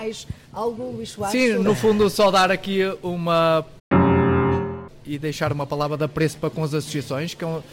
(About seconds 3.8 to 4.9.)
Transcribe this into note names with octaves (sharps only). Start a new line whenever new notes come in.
F1 F#2